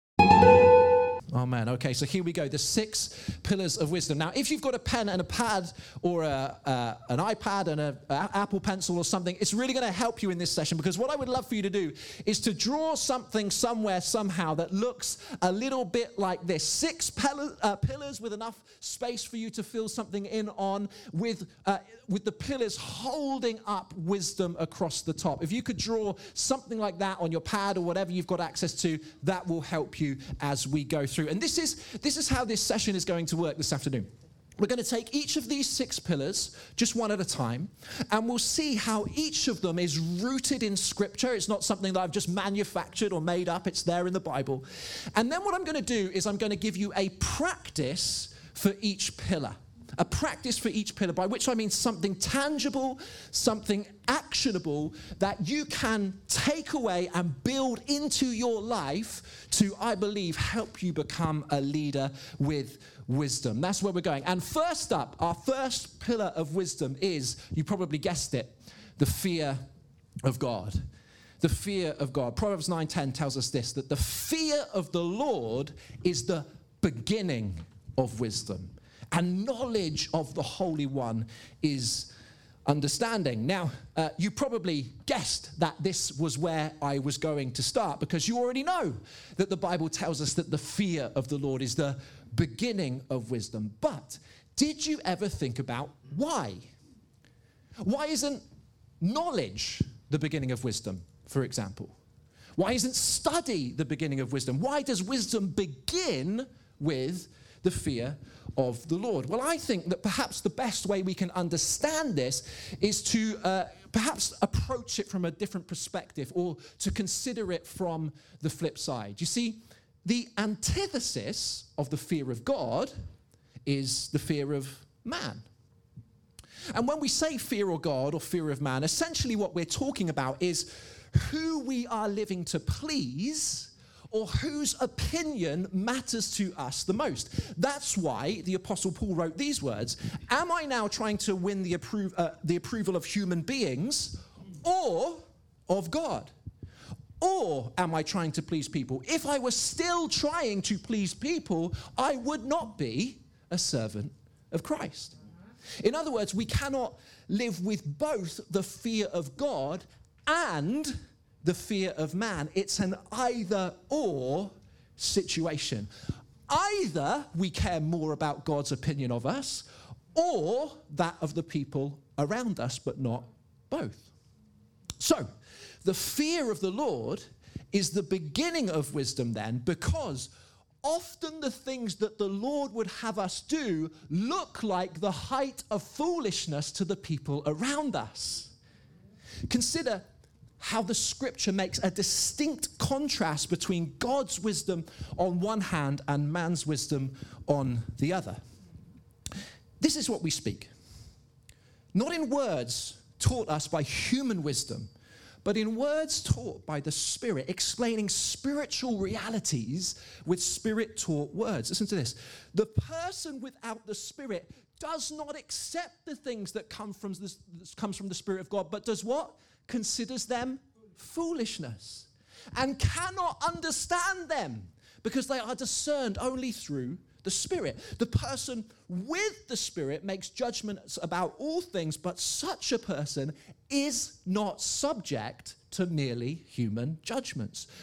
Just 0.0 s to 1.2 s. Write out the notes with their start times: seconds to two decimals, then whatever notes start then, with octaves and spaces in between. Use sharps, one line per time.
0.19 G#5
0.30 A5
0.42 B4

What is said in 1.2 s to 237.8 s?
Amen. Okay, so here we go. The six pillars of wisdom. Now, if you've got a pen and a pad or a, uh, an iPad and an Apple Pencil or something, it's really going to help you in this session because what I would love for you to do is to draw something somewhere, somehow that looks a little bit like this six pill- uh, pillars with enough space for you to fill something in on, with, uh, with the pillars holding up wisdom across the top. If you could draw something like that on your pad or whatever you've got access to, that will help you as we go through. And this is, this is how this session is going to work this afternoon. We're going to take each of these six pillars, just one at a time, and we'll see how each of them is rooted in Scripture. It's not something that I've just manufactured or made up, it's there in the Bible. And then what I'm going to do is I'm going to give you a practice for each pillar a practice for each pillar, by which I mean something tangible, something actionable that you can take away and build into your life to, I believe, help you become a leader with wisdom. That's where we're going. And first up, our first pillar of wisdom is, you probably guessed it, the fear of God. The fear of God. Proverbs 9:10 tells us this that the fear of the Lord is the beginning of wisdom and knowledge of the Holy One is understanding. Now, uh, you probably guessed that this was where I was going to start because you already know that the Bible tells us that the fear of the Lord is the beginning of wisdom. But did you ever think about why? Why isn't knowledge the beginning of wisdom, for example? Why isn't study the beginning of wisdom? Why does wisdom begin with the fear of the Lord. Well, I think that perhaps the best way we can understand this is to uh, perhaps approach it from a different perspective or to consider it from the flip side. You see, the antithesis of the fear of God is the fear of man. And when we say fear of God or fear of man, essentially what we're talking about is who we are living to please or whose opinion matters to us the most. That's why the Apostle Paul wrote these words Am I now trying to win the, appro- uh, the approval of human beings or of God? Or am I trying to please people? If I were still trying to please people, I would not be a servant of Christ. In other words, we cannot live with both the fear of God and the fear of man. It's an either or situation. Either we care more about God's opinion of us or that of the people around us, but not both. So, the fear of the Lord is the beginning of wisdom, then, because often the things that the Lord would have us do look like the height of foolishness to the people around us. Consider how the scripture makes a distinct contrast between God's wisdom on one hand and man's wisdom on the other. This is what we speak. Not in words taught us by human wisdom, but in words taught by the Spirit, explaining spiritual realities with Spirit taught words. Listen to this. The person without the Spirit does not accept the things that come from the, comes from the Spirit of God, but does what? Considers them foolishness and cannot understand them because they are discerned only through the Spirit. The person with the Spirit makes judgments about all things, but such a person is not subject to merely human judgments.